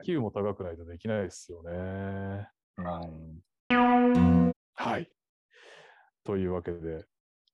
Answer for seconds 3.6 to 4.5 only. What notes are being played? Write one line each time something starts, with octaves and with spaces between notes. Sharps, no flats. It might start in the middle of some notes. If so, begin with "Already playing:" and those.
B3
F2